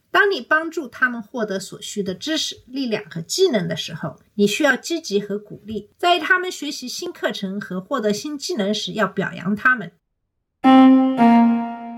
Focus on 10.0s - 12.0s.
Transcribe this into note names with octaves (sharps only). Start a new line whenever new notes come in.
C4
A#3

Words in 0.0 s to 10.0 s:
当你帮助他们获得所需的知识、力量和技能的时候，你需要积极和鼓励；在他们学习新课程和获得新技能时，要表扬他们。